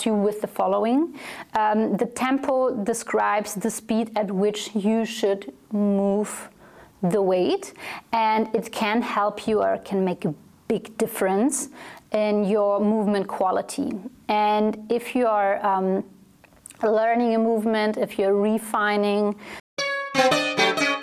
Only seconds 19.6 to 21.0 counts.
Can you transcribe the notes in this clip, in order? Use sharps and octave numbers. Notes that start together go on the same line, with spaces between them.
C#5
B3 C4
D4 D5 D#5
F#3 A3 G4
C#4 D#5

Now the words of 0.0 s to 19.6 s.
you with the following. Um, the tempo describes the speed at which you should move the weight, and it can help you or can make a big difference in your movement quality. And if you are um, learning a movement, if you're refining